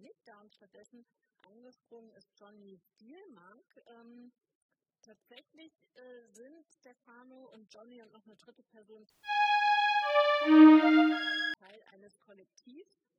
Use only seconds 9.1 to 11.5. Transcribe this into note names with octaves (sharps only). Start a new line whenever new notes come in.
G#5
D5
D#4
F5
G#6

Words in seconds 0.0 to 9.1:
nicht da und stattdessen angesprungen ist Johnny Dielmark. Ähm, tatsächlich äh, sind Stefano und Johnny und noch eine dritte Person